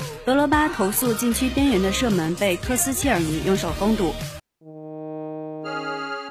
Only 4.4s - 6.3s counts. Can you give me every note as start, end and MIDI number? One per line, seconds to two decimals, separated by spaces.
4.63 6.17 51
5.64 6.28 61
5.64 6.28 68
5.64 6.28 89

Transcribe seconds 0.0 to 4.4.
德罗巴投诉禁区边缘的射门被科斯切尔尼用手封堵。